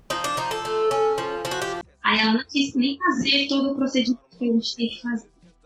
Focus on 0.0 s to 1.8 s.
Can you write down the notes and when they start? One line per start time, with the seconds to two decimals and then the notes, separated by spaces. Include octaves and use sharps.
0.10 F3 D#4
0.24 D4
0.37 F3 D#4
0.51 A4
0.65 A3
0.91 C#4
1.18 F3
1.45 F3
1.51 F#4
1.62 G4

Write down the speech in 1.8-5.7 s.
Aí ela não quis nem fazer todo o procedimento que a gente tem que fazer.